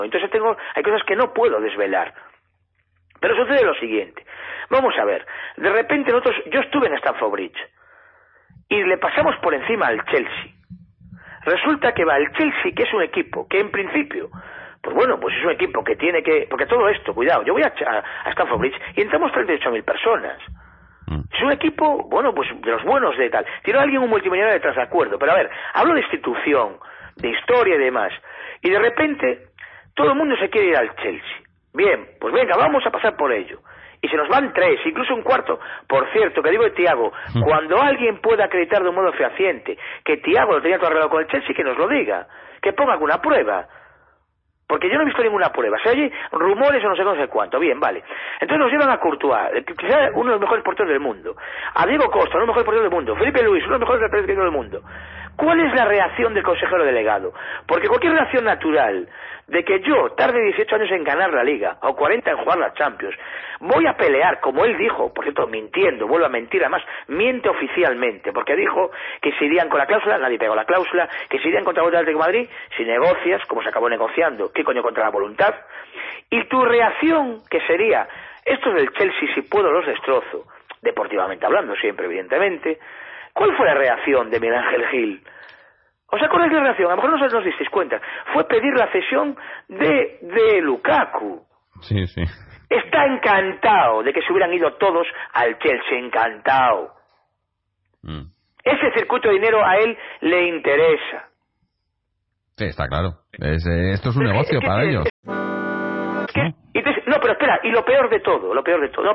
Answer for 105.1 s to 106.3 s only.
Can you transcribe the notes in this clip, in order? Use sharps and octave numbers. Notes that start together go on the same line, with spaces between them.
A2 E3 G3 B3 D4